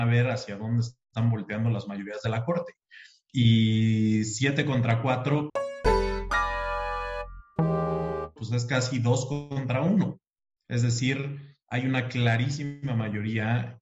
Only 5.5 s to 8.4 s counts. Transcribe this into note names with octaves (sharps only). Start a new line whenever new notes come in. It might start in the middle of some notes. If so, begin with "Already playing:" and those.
C#5
F1 G3 A4 B4
B4 D5 G#5 D6 F6 A#6
D#2 E3 G#3 G4